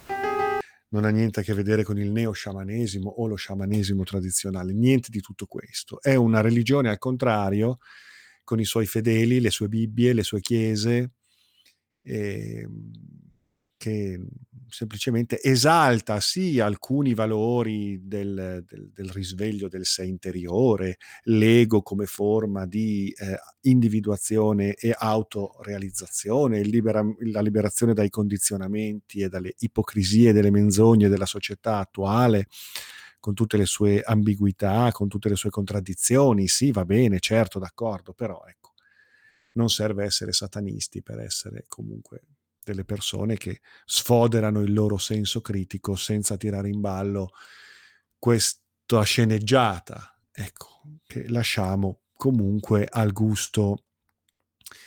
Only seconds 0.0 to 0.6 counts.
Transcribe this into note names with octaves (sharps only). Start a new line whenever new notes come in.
G4
G#4
G4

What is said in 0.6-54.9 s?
non ha niente a che vedere con il neo-sciamanesimo o lo sciamanesimo tradizionale, niente di tutto questo. È una religione al contrario, con i suoi fedeli, le sue Bibbie, le sue chiese, eh, che semplicemente esalta sì alcuni valori del, del, del, risveglio del sé interiore, l'ego come forma di eh, individuazione e autorealizzazione, libera, la liberazione dai condizionamenti e dalle ipocrisie, delle menzogne della società attuale, con tutte le sue ambiguità, con tutte le sue contraddizioni, sì va bene, certo, d'accordo, però ecco, non serve essere satanisti per essere comunque delle persone che sfoderano il loro senso critico senza tirare in ballo questa sceneggiata, ecco, che lasciamo comunque al gusto